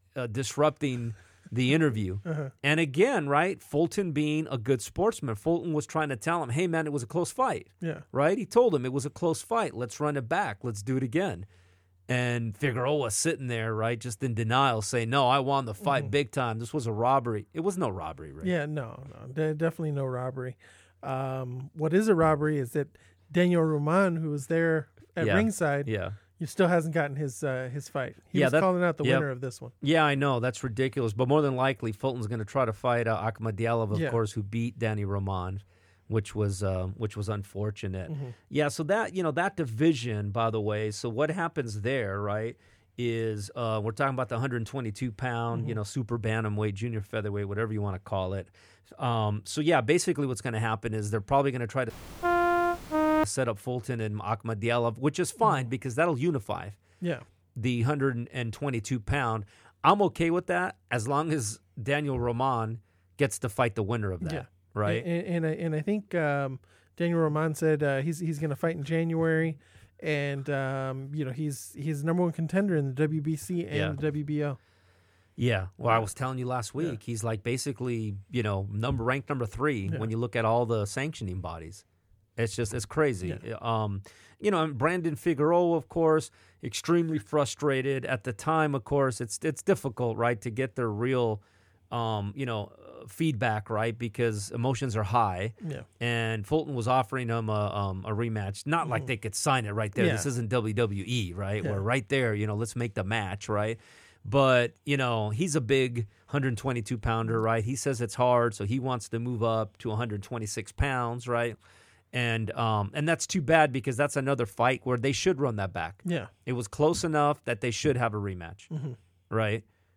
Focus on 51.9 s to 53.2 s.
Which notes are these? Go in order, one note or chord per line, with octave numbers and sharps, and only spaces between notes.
F4
D#4